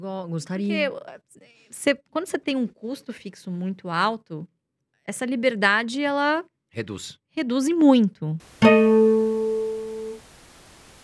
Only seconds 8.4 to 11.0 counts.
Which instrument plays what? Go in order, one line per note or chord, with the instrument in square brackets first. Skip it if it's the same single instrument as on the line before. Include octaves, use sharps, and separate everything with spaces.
[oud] A3 D#5